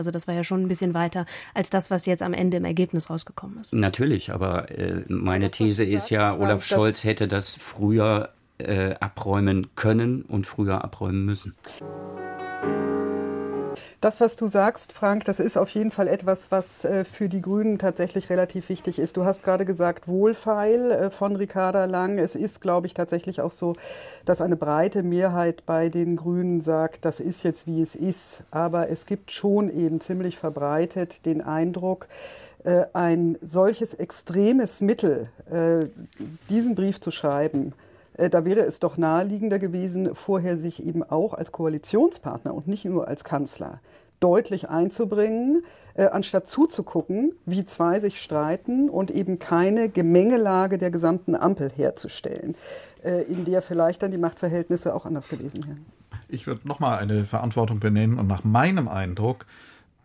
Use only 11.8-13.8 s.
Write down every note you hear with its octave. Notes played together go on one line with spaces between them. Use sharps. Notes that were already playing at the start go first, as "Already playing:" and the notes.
Already playing: G2 D#3 F#3 G#4
F#4
F#4
F#2 D#3 G#3 G4
D3 F#3 G#4